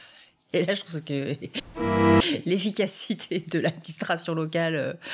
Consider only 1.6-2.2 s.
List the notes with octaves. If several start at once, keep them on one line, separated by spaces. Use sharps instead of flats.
G2 E3 A#3 E4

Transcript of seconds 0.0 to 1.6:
Et là, je trouve que